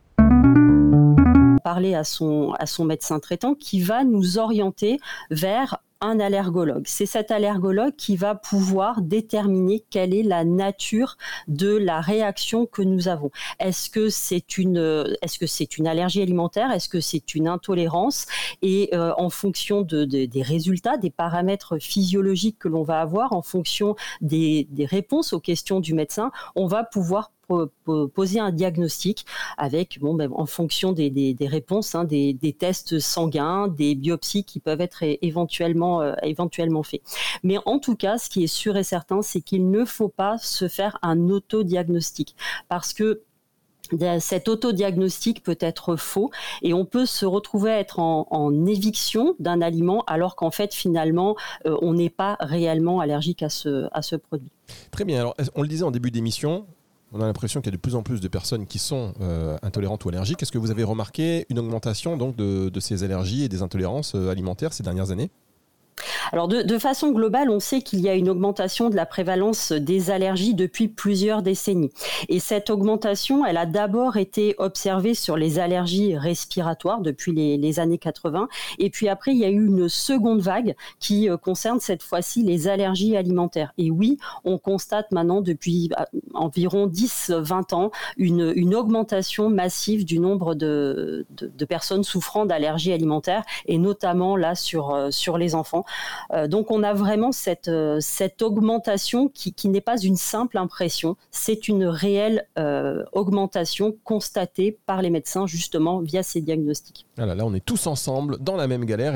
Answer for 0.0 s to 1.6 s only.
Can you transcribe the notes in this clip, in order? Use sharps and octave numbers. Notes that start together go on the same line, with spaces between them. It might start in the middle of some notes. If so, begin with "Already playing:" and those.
C#2 A3
B3
B2 C#4
D4
D2
D3
E2 C#4
B3
C#4
B2